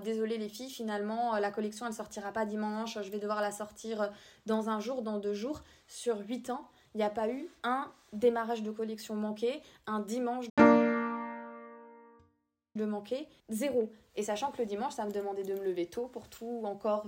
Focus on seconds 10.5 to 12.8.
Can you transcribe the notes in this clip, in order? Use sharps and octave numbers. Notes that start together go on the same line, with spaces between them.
A#3 D4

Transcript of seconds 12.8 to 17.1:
de manqué, zéro. Et sachant que le dimanche, ça me demandait de me lever tôt pour tout encore